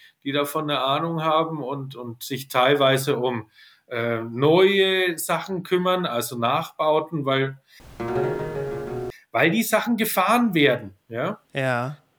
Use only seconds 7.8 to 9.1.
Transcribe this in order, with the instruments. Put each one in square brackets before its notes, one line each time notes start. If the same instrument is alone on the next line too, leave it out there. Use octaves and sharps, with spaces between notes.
[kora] A#2
B2
C#3
D#3
D#3
C#3
A#2
B2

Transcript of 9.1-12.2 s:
weil die Sachen gefahren werden, ja. Ja.